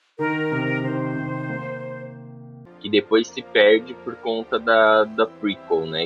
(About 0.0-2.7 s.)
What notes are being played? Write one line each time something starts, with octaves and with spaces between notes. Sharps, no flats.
D#3 A#4
C3
D#3 C5
C3
A#3